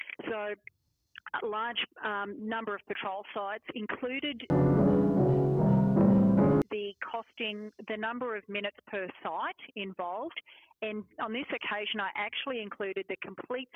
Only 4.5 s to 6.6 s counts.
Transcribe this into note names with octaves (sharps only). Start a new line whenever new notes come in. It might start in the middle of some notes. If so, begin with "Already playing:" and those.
Already playing: F2 C#3 F#3 B3 D4
G2 E3 G#3 C#4 E4
C#3 E3 G#3 C#4 F#4
C3 D#3 G3 A#3
A2 E3 G3 C4
D3 F3 G#3 C#4